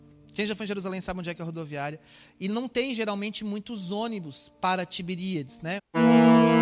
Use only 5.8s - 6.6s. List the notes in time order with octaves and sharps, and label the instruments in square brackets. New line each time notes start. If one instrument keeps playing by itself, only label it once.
[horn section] E3 [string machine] A#3